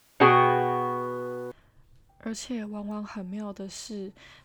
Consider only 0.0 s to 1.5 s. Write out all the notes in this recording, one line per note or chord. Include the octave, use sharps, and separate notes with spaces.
B2 B3 F#4 G#4 G5